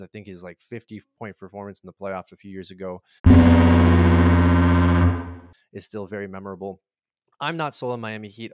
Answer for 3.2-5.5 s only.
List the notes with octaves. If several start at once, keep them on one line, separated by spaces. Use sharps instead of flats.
F2 B3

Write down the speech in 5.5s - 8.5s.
is still very memorable. I'm not sold on Miami Heat.